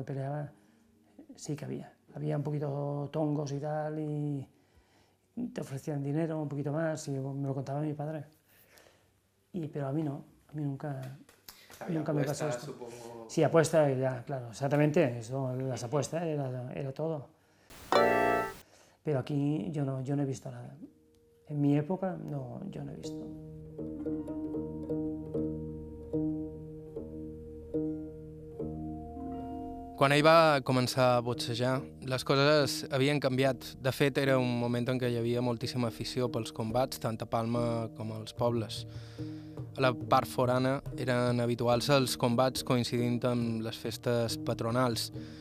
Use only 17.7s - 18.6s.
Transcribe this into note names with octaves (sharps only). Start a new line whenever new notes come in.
A#1 A#3 F#4 G4 A4 D5 E5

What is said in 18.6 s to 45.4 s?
Pero aquí yo no, yo no he visto nada. En mi época, no, yo no he visto. Quan ell va començar a botsejar, les coses havien canviat. De fet, era un moment en què hi havia moltíssima afició pels combats, tant a Palma com als pobles. A la part forana eren habituals els combats coincidint amb les festes patronals